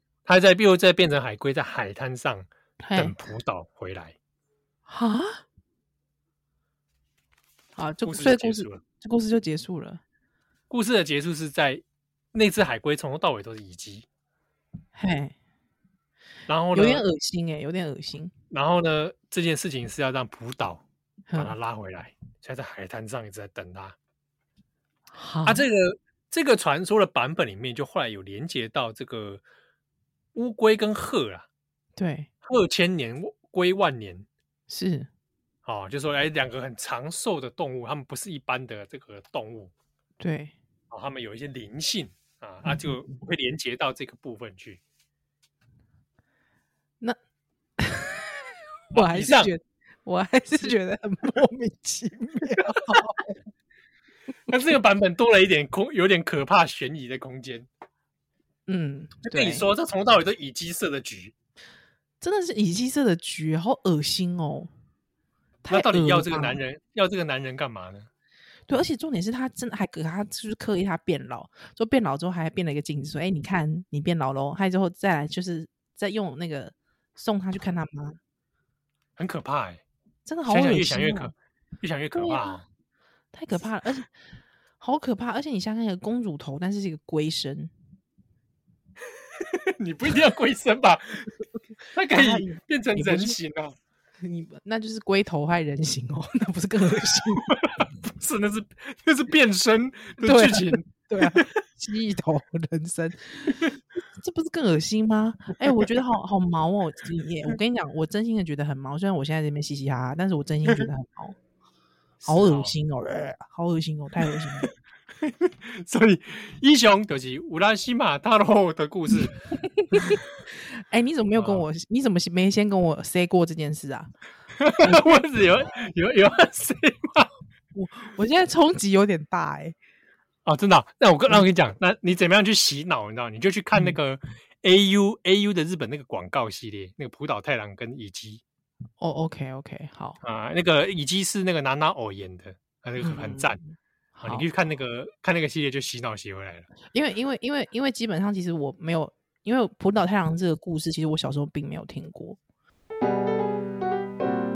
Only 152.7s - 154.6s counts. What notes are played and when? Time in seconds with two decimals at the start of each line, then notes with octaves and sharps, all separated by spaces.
152.90 A4
153.01 B2 G3 B3 G#4
153.17 G#4
153.27 A4
153.39 G#4
153.81 F#4
153.91 G4
154.20 A#2 G3 C4 F#4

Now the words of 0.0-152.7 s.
它在又再变成海龟，在海滩上等浦岛回来。啊？啊，这故事就结束了。这故事就结束了。故事的结束是在那只海龟从头到尾都是乙基。嘿。然后有点恶心哎、欸，有点恶心。然后呢，这件事情是要让浦岛把它拉回来，现在在海滩上一直在等他。啊，这个这个传说的版本里面，就后来有连接到这个乌龟跟鹤啊。对，鹤千年，龟万年，是。哦，就说哎，两个很长寿的动物，它们不是一般的这个动物。对，哦，它们有一些灵性啊，它就会连接到这个部分去。那我还是觉得，我还是觉得很莫名其妙。那这个版本多了一点空，有点可怕悬疑的空间。嗯，就跟你说，这从头到尾都乙基色的局，真的是乙基色的局，好恶心哦！他到底要这个男人，要这个男人干嘛呢？对，而且重点是他真的还给他就是刻意他变老，就变老之后还变了一个镜子，说：“哎，你看你变老喽。”还之后再来就是再用那个。送他去看他妈，很可怕哎、欸！真的好恶心、喔，越想越可，越想越可怕、啊，太可怕了，而且好可怕，而且你想想，一个公主头，但是是一个龟身，你不一定要龟身吧？它可以变成人形哦。你那就是龟头害人形哦， 那不是更恶心吗？不是，那是那是变身的剧情。对啊，蜥蜴头人身，这不是更恶心吗？哎、欸，我觉得好好毛哦！也，我跟你讲，我真心的觉得很毛。虽然我现在这边嘻嘻哈哈，但是我真心觉得很毛，好恶心哦！好恶心哦，太恶心了。所以，英雄就是乌拉西马塔罗的故事。哎、欸，你怎么没有跟我？你怎么没先跟我 say 过这件事啊？我只有 有有 say 吗？我我现在冲击有点大哎、欸。哦，真的、哦？那我跟那我跟你讲，那你怎么样去洗脑？你知道？你就去看那个 A U、嗯、A U 的日本那个广告系列，那个浦岛太郎跟乙姬。哦，OK OK，好啊，那个乙姬是那个娜娜偶演的，那个很赞、嗯 啊。你可以看那个看那个系列就洗脑洗回来了。因为因为因为因为基本上其实我没有，因为浦岛太郎这个故事，其实我小时候并没有听过，